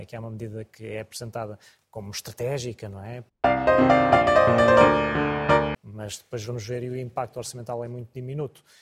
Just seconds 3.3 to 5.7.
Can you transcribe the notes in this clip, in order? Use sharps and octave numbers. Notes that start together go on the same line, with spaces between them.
C2 D5 F5
C5 D#5
C3 D#3
D5 F5
A#1 D5 F5
D5
C5 D#5
A#2
D5
C5
D2 A#4 D5
D3
D2 A#4 D5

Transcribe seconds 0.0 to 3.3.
que é uma medida que é apresentada como estratégica, não é?